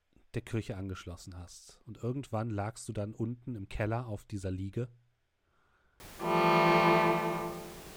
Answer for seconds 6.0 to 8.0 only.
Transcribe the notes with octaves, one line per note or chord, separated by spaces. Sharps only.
E3 F3 G3 A3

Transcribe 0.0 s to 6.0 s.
der Kirche angeschlossen hast. Und irgendwann lagst du dann unten im Keller auf dieser Liege